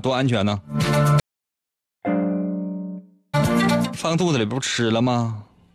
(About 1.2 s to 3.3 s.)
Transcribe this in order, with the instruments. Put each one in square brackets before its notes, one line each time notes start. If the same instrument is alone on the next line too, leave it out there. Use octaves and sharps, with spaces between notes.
[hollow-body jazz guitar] F#3 G#3 D4 C5 F5